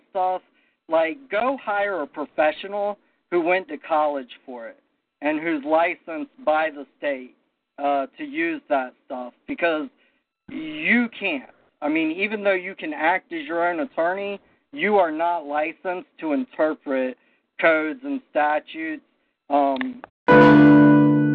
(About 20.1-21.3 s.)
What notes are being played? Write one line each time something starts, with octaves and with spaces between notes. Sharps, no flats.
D3 A3 D4 F4 B4